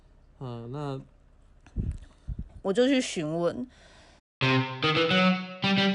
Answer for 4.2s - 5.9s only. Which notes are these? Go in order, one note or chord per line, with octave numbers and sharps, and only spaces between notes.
C3
D#3
E3
F#3
G3
G3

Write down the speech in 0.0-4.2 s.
嗯，那我就去询问。